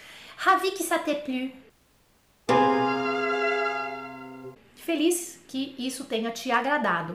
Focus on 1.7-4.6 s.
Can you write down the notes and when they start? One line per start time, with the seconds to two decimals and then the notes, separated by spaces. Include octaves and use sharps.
2.49 C3 G#4 B4 C5 F5 G#5